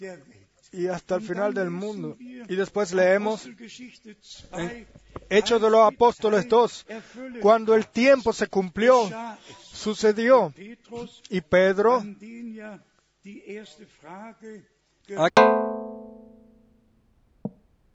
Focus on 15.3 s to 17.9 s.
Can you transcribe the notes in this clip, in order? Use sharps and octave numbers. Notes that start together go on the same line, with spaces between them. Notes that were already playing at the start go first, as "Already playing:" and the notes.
A3 B3 B4 C5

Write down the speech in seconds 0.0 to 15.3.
y hasta el final del mundo. Y después leemos Apostelgeschichte 2, Hechos de los Apóstoles 2, Zeit erfüllt cuando el tiempo se cumplió, sucedió. Y Pedro, a